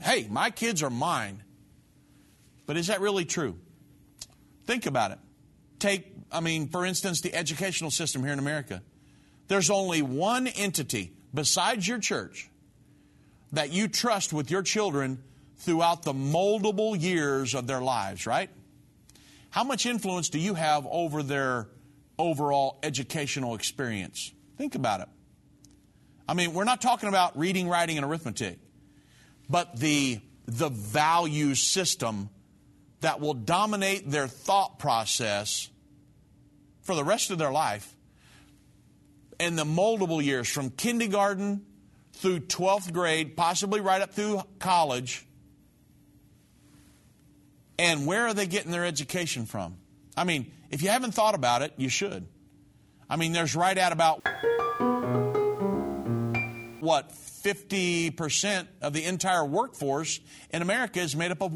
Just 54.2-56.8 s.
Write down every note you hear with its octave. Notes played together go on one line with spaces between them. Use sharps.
G#6
A#4
D6
B3
B2
G#4
G#4
G3
C#2
A#2
D7